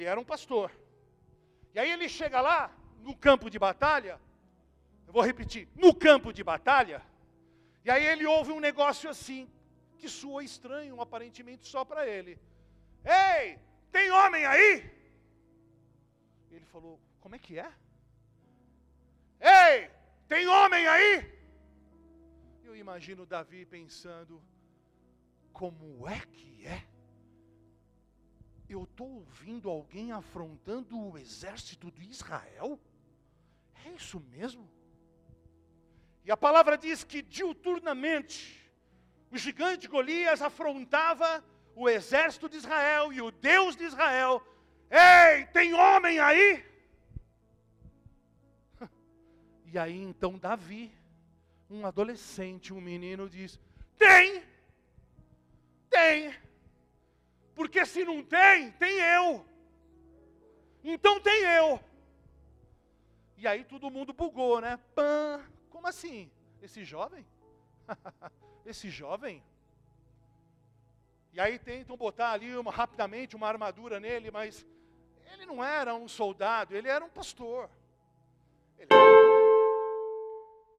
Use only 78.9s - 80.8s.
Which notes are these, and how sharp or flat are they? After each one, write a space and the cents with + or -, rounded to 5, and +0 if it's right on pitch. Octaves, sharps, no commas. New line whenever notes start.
A4 +0 C5 +20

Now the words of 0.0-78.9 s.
era um pastor. E aí ele chega lá, no campo de batalha, eu vou repetir, no campo de batalha, e aí ele ouve um negócio assim, que soa estranho, aparentemente só para ele. Ei, tem homem aí? Ele falou: Como é que é? Ei, tem homem aí? Eu imagino Davi pensando: Como é que é? Eu estou ouvindo alguém afrontando o exército de Israel? É isso mesmo? E a palavra diz que diuturnamente o gigante Golias afrontava o exército de Israel e o Deus de Israel Ei, tem homem aí? E aí então Davi, um adolescente, um menino, diz: Tem, tem, porque se não tem, tem eu. Então tem eu. E aí todo mundo bugou, né? Pã, como assim? Esse jovem? Esse jovem? E aí tentam botar ali uma, rapidamente uma armadura nele, mas ele não era um soldado, ele era um pastor. Ele